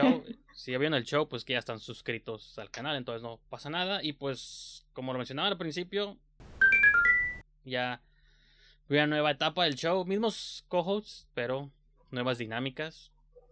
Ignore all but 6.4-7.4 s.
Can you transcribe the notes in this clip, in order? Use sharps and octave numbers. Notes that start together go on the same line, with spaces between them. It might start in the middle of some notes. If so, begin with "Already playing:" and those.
G6
D7
G#6
F6
B6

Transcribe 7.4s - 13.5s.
ya una nueva etapa del show, mismos co-hosts, pero nuevas dinámicas